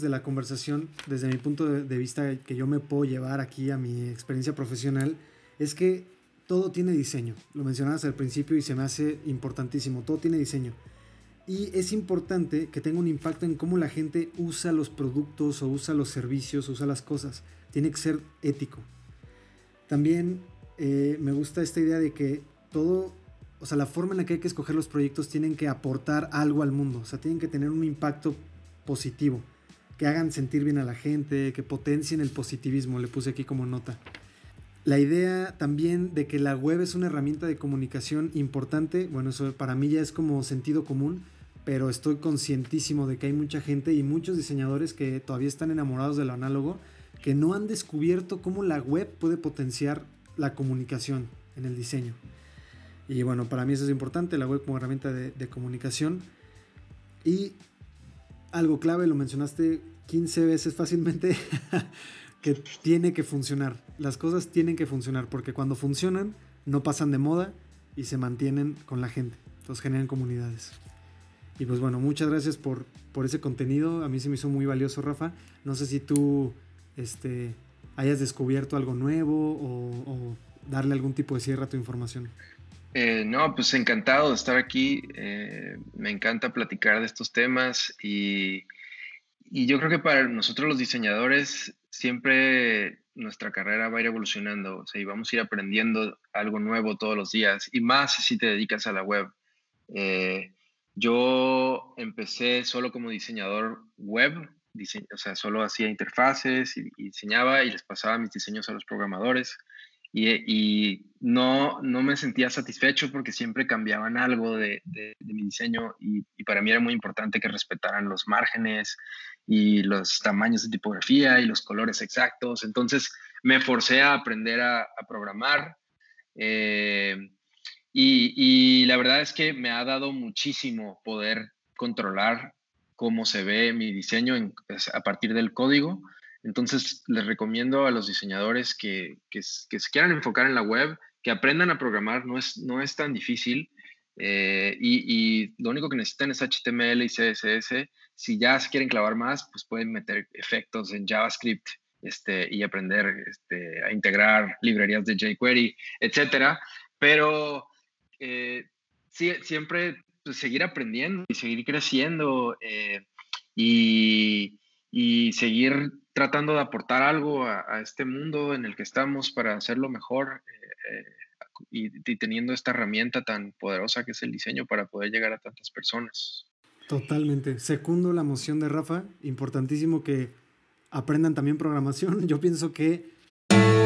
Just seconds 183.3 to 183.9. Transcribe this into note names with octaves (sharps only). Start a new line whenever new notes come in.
A2 A3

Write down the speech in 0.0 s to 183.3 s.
de la conversación, desde mi punto de, vista que yo me puedo llevar aquí a mi experiencia profesional, es que todo tiene diseño. Lo mencionabas al principio y se me hace importantísimo. Todo tiene diseño. Y es importante que tenga un impacto en cómo la gente usa los productos o usa los servicios, usa las cosas tiene que ser ético. También eh, me gusta esta idea de que todo, o sea, la forma en la que hay que escoger los proyectos tienen que aportar algo al mundo, o sea, tienen que tener un impacto positivo, que hagan sentir bien a la gente, que potencien el positivismo, le puse aquí como nota. La idea también de que la web es una herramienta de comunicación importante, bueno, eso para mí ya es como sentido común, pero estoy conscientísimo de que hay mucha gente y muchos diseñadores que todavía están enamorados de lo análogo que no han descubierto cómo la web puede potenciar la comunicación en el diseño. Y bueno, para mí eso es importante, la web como herramienta de, comunicación. Y algo clave, lo mencionaste 15 veces fácilmente, que tiene que funcionar. Las cosas tienen que funcionar, porque cuando funcionan, no pasan de moda y se mantienen con la gente. Entonces generan comunidades. Y pues bueno, muchas gracias por, por ese contenido. A mí se me hizo muy valioso, Rafa. No sé si tú este, hayas descubierto algo nuevo o, darle algún tipo de cierre a tu información. Eh, no, pues encantado de estar aquí. Eh, me encanta platicar de estos temas y, y, yo creo que para nosotros los diseñadores siempre nuestra carrera va a ir evolucionando, o sea, y vamos a ir aprendiendo algo nuevo todos los días y más si te dedicas a la web. Eh, yo empecé solo como diseñador web o sea, solo hacía interfaces y, diseñaba y les pasaba mis diseños a los programadores. Y, y no, no me sentía satisfecho porque siempre cambiaban algo de, de, mi diseño y, y, para mí era muy importante que respetaran los márgenes y los tamaños de tipografía y los colores exactos. Entonces me forcé a aprender a, a programar eh, y, y la verdad es que me ha dado muchísimo poder controlar cómo se ve mi diseño a partir del código. Entonces, les recomiendo a los diseñadores que, que, se quieran enfocar en la web, que aprendan a programar, no es, no es tan difícil. Eh, y, lo único que necesitan es HTML y CSS. Si ya se quieren clavar más, pues pueden meter efectos en JavaScript este, y aprender este, a integrar librerías de jQuery, etcétera. Pero eh, sí, siempre pues, seguir aprendiendo y seguir creciendo eh, y, y, seguir tratando de aportar algo a, este mundo en el que estamos para hacerlo mejor eh, y, y teniendo esta herramienta tan poderosa que es el diseño para poder llegar a tantas personas. Totalmente. Secundo la moción de Rafa. Importantísimo que aprendan también programación. Yo pienso que